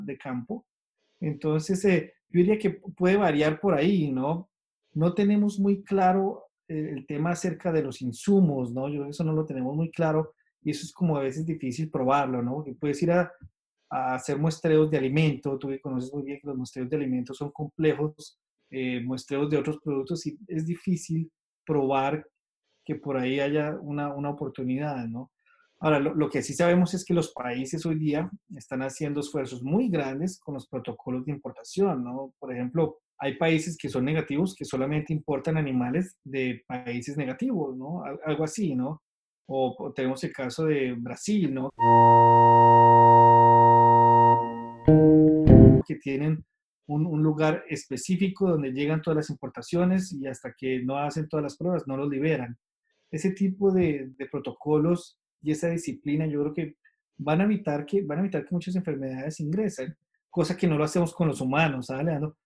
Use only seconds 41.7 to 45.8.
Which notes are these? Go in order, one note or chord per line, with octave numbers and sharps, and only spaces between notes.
A#2 A#5
D#3
D1 A1 E2 C3